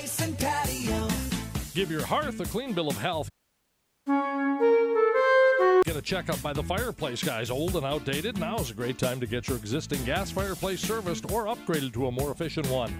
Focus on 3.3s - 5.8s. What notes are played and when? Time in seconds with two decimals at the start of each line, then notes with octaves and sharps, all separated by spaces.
4.07 C#4
4.60 A#4
4.94 A4
5.13 C5
5.58 F#4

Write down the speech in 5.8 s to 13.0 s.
Get a checkup by the fireplace guys. Old and outdated? Now is a great time to get your existing gas fireplace serviced or upgraded to a more efficient one.